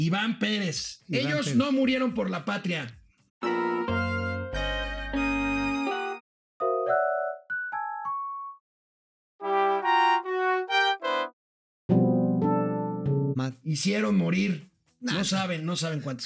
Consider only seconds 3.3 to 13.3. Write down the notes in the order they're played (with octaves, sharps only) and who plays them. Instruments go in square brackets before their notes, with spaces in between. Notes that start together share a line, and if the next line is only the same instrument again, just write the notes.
[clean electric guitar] A#2 F3 B3 [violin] A#4 [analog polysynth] B5 E6
[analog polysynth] F#2 A#3 [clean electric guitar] C5 [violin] F5 F6
[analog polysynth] G1 G6 A#6 [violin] C#4 D#5
[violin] A#3 D#6 [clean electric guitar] C#4
[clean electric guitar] G4 F#5
[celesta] F#4 A#4 C5 E5 F5 D#6
C#5 D5 E5 F#5 E6 F#6
F#6
G#5 A5 E6 G#6
C#6
[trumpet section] G3 E4 G4
F4 F#4 G5 A#5
F#4
G4 A#4 G5
B3 D4 E4 B4 C5
[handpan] B2 F3 G3 B3 C4
D4 A4
C#3